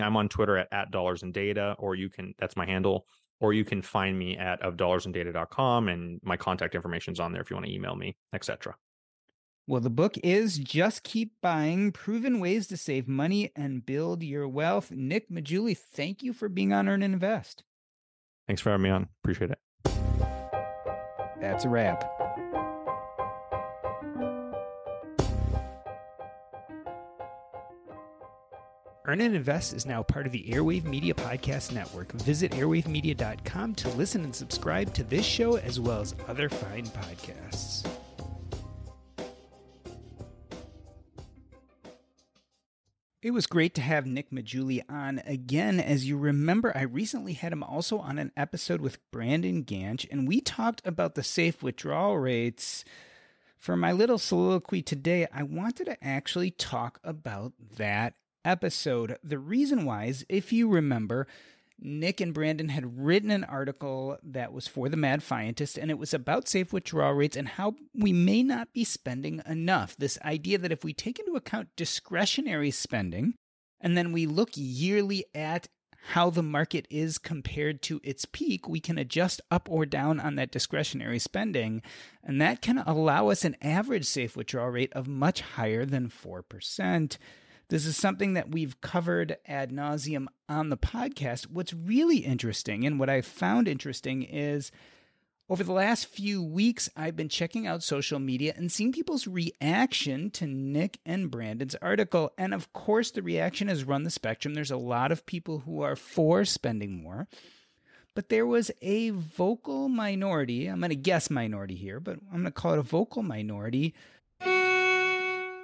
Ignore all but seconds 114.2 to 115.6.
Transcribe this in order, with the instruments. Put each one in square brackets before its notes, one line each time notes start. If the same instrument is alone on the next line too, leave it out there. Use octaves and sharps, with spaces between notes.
[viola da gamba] F#4